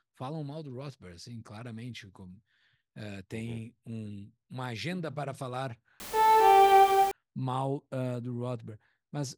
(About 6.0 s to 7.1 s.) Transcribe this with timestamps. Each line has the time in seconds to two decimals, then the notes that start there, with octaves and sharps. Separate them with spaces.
6.14 A4
6.42 G4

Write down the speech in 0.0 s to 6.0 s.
falam mal do Rothbard, assim, claramente, como uh, tem uhum. um, uma agenda para falar